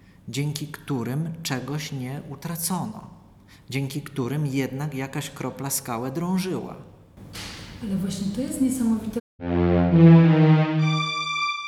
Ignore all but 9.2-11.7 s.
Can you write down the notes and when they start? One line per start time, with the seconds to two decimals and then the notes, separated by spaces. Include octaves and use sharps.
9.39 F2
9.88 E3
10.19 D#3
10.77 D6